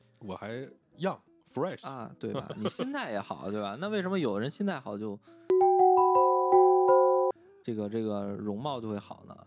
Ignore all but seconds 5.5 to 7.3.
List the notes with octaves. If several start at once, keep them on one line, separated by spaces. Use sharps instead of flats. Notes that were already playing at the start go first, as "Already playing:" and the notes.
Already playing: F#4
G5
F#4 F#5
B5
C5 B5
F#4 G5
C5 B5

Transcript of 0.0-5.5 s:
我还 young fresh 啊，对吧？你心态也好，对吧？那为什么有的人心态好就